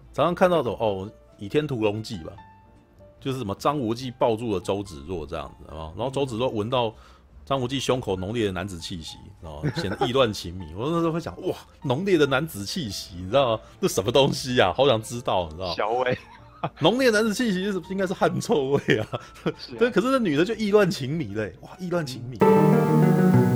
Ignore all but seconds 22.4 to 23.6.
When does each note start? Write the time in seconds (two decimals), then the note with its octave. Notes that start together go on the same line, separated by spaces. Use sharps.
22.41 G3 A4
22.56 D#3
22.73 A#3
22.88 D#3
23.02 F#3
23.19 F#3
23.34 B2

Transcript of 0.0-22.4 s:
常常看到的哦，《倚天屠龙记》吧，就是什么张无忌抱住了周芷若这样子啊，然后周芷若闻到。张无忌胸口浓烈的男子气息，然后显得意乱情迷。我那时候会想，哇，浓烈的男子气息，你知道吗？这什么东西呀？好想知道，你知道吗？小薇，浓烈的男子气息是应该是汗臭味啊。对，可是那女的就意乱情迷嘞，哇，意乱情迷。